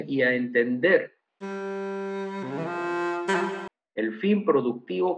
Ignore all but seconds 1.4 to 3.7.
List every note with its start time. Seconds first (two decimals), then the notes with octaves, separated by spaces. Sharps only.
1.42 G3
2.43 C3
2.51 C#3
2.58 E3
2.66 F3
3.28 G3
3.35 F3
3.42 G3